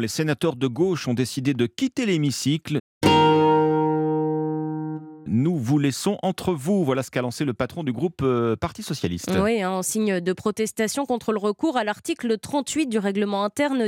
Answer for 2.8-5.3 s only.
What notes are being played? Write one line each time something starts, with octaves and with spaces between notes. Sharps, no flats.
D#3 A#4